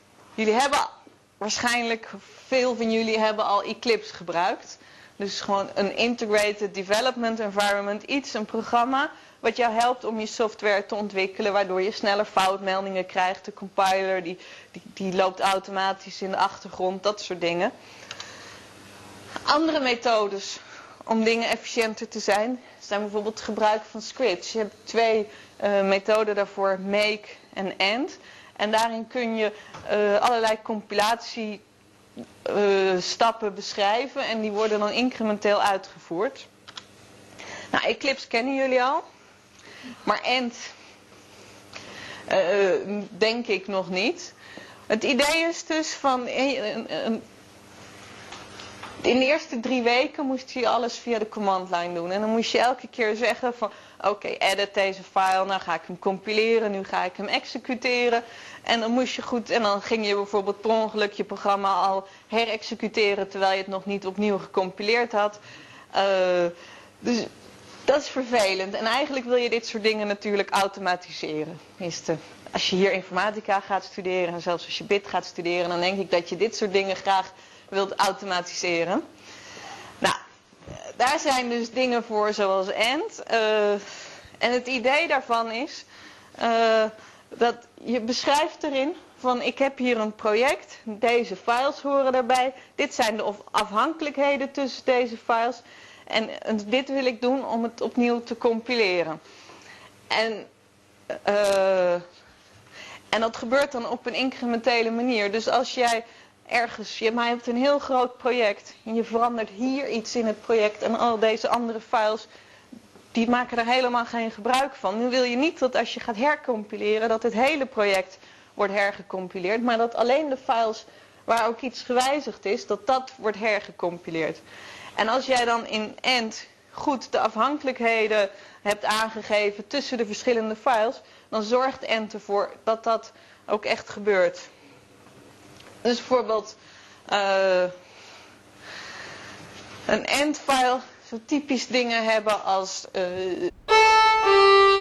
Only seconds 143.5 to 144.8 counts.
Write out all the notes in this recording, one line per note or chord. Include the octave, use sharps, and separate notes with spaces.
A4
G4